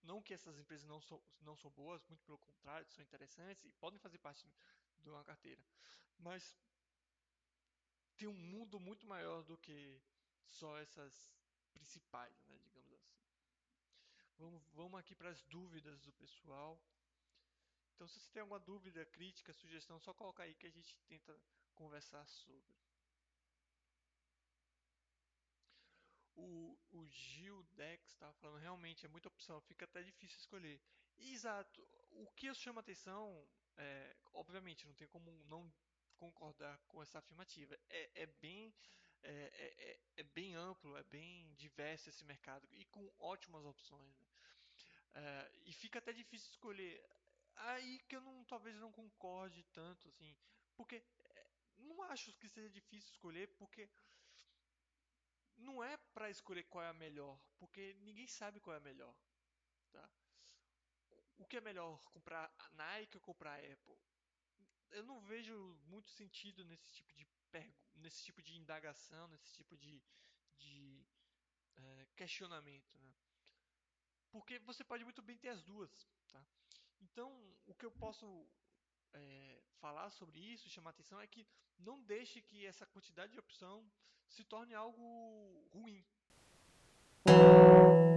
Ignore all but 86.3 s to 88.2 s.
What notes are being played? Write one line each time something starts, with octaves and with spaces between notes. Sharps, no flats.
E3 F#3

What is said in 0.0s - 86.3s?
Não que essas empresas não são, não são boas, muito pelo contrário, são interessantes e podem fazer parte de uma carteira. Mas tem um mundo muito maior do que só essas principais, né? digamos assim. Vamos, vamos aqui para as dúvidas do pessoal. Então, se você tem alguma dúvida, crítica, sugestão, só coloca aí que a gente tenta conversar sobre. O, o Gil Dex estava falando, realmente é muita opção, fica até difícil escolher. Exato. O que eu chamo a atenção, é, obviamente, não tem como não concordar com essa afirmativa. É, é bem é, é, é, é bem amplo, é bem diverso esse mercado e com ótimas opções. Né? É, e fica até difícil escolher aí que eu não talvez não concorde tanto assim, porque é, não acho que seja difícil escolher, porque não é para escolher qual é a melhor, porque ninguém sabe qual é a melhor, tá? O que é melhor, comprar Nike ou comprar Apple? Eu não vejo muito sentido nesse tipo de nesse tipo de indagação, nesse tipo de, de é, questionamento, né? Porque você pode muito bem ter as duas? Então, o que eu posso é, falar sobre isso, chamar atenção, é que não deixe que essa quantidade de opção se torne algo ruim,